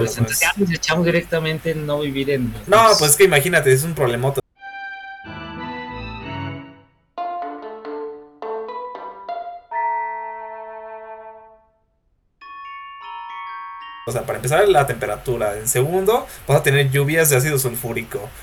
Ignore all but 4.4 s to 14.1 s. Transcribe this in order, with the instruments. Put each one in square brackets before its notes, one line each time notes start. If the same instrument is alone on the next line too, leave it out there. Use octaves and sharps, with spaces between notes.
[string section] G5 G6
D#2 G#2 E4 A5 D6 F#6
E3 B3 B4 A5 B5
A1 G4 A5 D#6 E6
G2 C#3 E3 A#5 F#6 C#7
[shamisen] F4
D3
A3
D3
A3
B4
G3
F5
[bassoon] A3 [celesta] A#5 A6 B6
[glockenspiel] C#6 A6 D#7
C#7 D7 F7
A#5 B5 E6 A6 D#7 G7
C#6 B6 C#7 D7
G6 G#6
G#6 A#6 F7 G7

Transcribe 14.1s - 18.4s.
O sea, para empezar, la temperatura. En segundo, vas a tener lluvias de ácido sulfúrico.